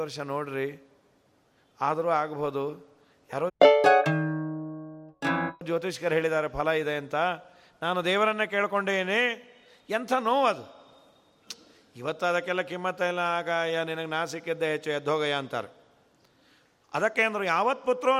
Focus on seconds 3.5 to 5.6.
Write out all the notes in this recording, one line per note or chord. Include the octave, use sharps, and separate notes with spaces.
A4 D5 F5
G#4 C#5 F#5
D#3
F2 E3 C#4